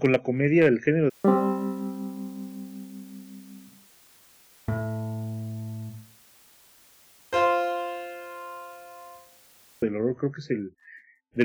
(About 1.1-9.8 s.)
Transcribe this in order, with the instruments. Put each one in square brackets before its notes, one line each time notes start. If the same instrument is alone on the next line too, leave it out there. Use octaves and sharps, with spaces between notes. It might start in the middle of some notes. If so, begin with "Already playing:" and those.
[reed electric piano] G3 C4
[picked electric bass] A2
[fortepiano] F4 C5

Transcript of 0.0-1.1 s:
con la comedia, el género